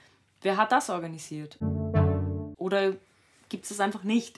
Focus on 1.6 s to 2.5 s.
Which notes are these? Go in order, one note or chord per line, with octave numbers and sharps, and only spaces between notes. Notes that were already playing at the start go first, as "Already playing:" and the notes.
Already playing: F#2 D3 A3
F#2 D3 A3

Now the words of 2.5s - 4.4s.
Oder gibt es das einfach nicht?